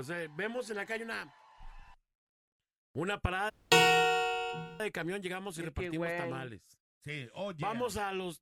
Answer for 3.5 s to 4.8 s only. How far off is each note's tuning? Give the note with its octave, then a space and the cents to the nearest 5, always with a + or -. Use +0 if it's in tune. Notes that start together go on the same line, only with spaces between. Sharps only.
F#4 +0 A#4 +0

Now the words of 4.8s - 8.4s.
de camión, llegamos y repartimos tamales. Sí, oh, yeah. Vamos a los